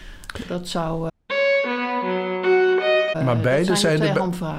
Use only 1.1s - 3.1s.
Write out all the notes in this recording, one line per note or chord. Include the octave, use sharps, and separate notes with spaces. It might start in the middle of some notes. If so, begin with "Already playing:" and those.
C#5
B3
F#3
F#4
D#5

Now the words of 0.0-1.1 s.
Dat zou.